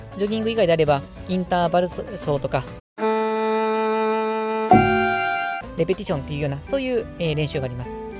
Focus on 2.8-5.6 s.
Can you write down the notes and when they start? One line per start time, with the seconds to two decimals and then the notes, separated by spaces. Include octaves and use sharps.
2.99 A3
4.71 G1 A2 F#4 F5 G5